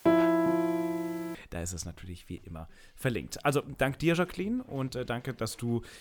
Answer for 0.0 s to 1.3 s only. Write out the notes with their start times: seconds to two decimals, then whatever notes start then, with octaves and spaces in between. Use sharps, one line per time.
0.05 F3 E4
0.46 F3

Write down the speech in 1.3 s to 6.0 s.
Da ist es natürlich wie immer verlinkt. Also dank dir, Jacqueline, und äh, danke, dass du